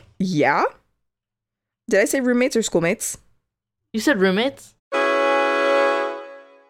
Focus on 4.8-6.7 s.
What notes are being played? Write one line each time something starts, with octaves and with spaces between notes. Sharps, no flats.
C#4 E4 F#4 G#4 B4 C#5